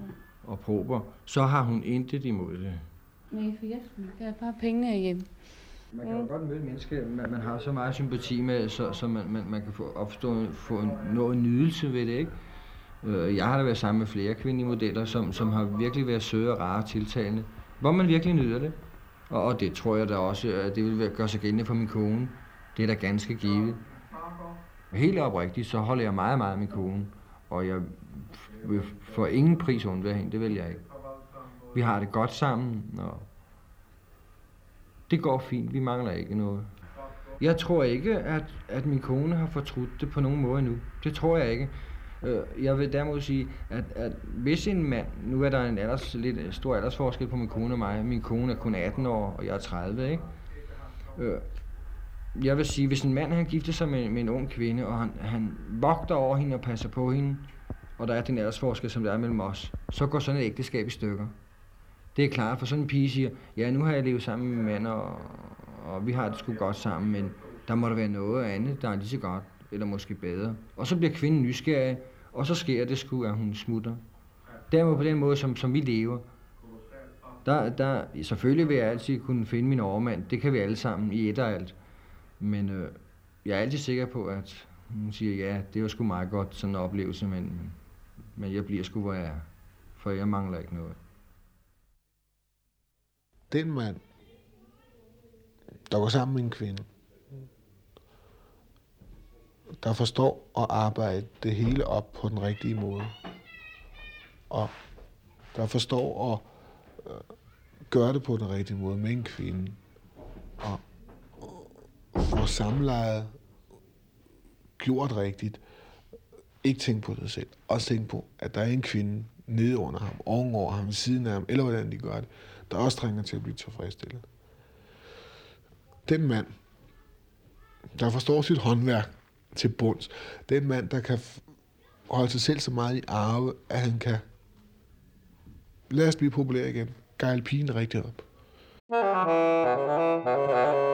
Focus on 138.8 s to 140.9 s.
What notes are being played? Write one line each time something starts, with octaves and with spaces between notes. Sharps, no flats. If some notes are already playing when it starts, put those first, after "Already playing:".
A#3
G3
F#3
E3
B2
C#3
D3
E3
B2
C#3
C#3
B2
D3
C#3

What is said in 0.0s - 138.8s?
og prober, så har hun intet imod det. Nej, for jeg skal bare pengene hjemme. Man kan jo godt møde et menneske, man, man har så meget sympati med, så, så man, man, man kan få opstå få en, noget nydelse ved det, ikke? Øh, Jeg har da været sammen med flere kvindelige modeller, som, som har virkelig været søde og rare og tiltalende, hvor man virkelig nyder det. Og, og det tror jeg da også, at det vil gøre sig gældende for min kone. Det er da ganske givet. Helt oprigtigt, så holder jeg meget, meget af min kone. Og jeg vil for ingen pris undvære hende, det vil jeg ikke. Vi har det godt sammen, og det går fint, vi mangler ikke noget. Jeg tror ikke, at, at min kone har fortrudt det på nogen måde endnu. Det tror jeg ikke. Øh, Jeg vil derimod sige, at, at hvis en mand, nu er der en alders, lidt øh, stor aldersforskel på min kone og mig. Min kone er kun 18 år, og jeg er 30, ikke? Øh, Jeg vil sige, hvis en mand han gifter sig med, med en ung kvinde, og han, han vogter over hende og passer på hende, og der er den aldersforskel, som der er mellem os, så går sådan et ægteskab i stykker. Det er klart, for sådan en pige siger, ja, nu har jeg levet sammen med mand, og, og vi har det sgu godt sammen, men der må der være noget andet, der er lige så godt, eller måske bedre. Og så bliver kvinden nysgerrig, og så sker det sgu, at hun smutter. Derimod på den måde, som, som vi lever, der, der, selvfølgelig vil jeg altid kunne finde min overmand. Det kan vi alle sammen i et og alt. Men øh, jeg er altid sikker på, at hun siger, ja, det var sgu meget godt, sådan en oplevelse, men, men jeg bliver sgu, hvor jeg er. For jeg mangler ikke noget. Den mand, der var sammen med en kvinde, der forstår at arbejde det hele op på den rigtige måde, og der forstår at øh, gøre det på den rigtige måde med en kvinde, og, få samlejet gjort rigtigt, ikke tænke på sig selv, også tænke på, at der er en kvinde nede under ham, ovenover ham, ved siden af ham, eller hvordan de gør det, der også trænger til at blive tilfredsstillet. Den mand, der forstår sit håndværk til bunds, den mand, der kan holde sig selv så meget i arve, at han kan lad os blive populær igen, gejle pigen rigtig op.